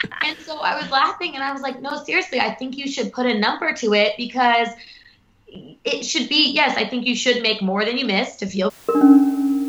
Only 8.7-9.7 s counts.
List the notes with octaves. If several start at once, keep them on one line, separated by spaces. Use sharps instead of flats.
A#4
D4
C#4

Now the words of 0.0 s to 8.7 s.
and so I was laughing, and I was like, no, seriously, I think you should put a number to it because it should be yes i think you should make more than you miss to feel